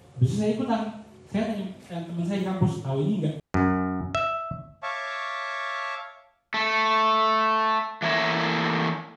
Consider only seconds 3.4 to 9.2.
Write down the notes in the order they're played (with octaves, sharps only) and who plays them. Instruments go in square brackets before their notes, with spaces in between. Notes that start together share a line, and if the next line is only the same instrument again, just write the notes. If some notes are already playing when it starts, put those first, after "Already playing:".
[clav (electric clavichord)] F#2
E5
[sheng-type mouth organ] C#5 E5 F5 A5 C#6 D6
[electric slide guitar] A3
E3 A3 A#3 E4 C#5 E5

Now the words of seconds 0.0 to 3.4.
Bisa saya ikutan. Saya tanya eh, teman saya di kampus tahu ini nggak?